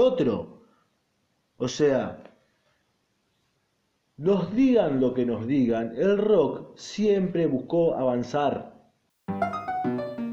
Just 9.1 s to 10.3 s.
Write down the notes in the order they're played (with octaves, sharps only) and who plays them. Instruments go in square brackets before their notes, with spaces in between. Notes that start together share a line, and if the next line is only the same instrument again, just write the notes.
[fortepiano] G2
F5
D#6
F#5
B2
D5
A#3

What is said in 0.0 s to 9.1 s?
otro. O sea, nos digan lo que nos digan, el rock siempre buscó avanzar,